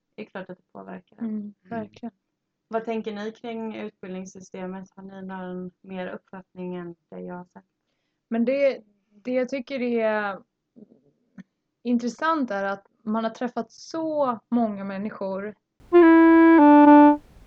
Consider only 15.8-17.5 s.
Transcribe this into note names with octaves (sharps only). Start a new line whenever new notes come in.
F4
E4
D4
D4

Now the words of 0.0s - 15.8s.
är klart att det påverkar. mm, verkligen. Vad tänker ni kring utbildningssystemet? Har ni någon mer uppfattning än det jag har sagt? Men det, det jag tycker är intressant är att man har träffat så många människor